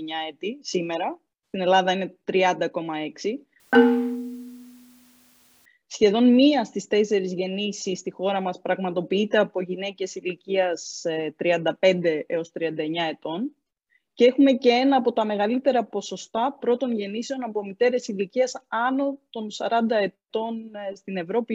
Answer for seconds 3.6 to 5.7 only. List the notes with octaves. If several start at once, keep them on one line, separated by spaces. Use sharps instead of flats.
B3 C4 A#4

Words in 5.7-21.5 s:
Σχεδόν μία στις τέσσερις γεννήσεις στη χώρα μας πραγματοποιείται από γυναίκες ηλικίας 35 ε, έως 39 ετών και έχουμε και ένα από τα μεγαλύτερα ποσοστά πρώτων γεννήσεων από μητέρες ηλικίας άνω των 40 ετών ε, στην Ευρώπη.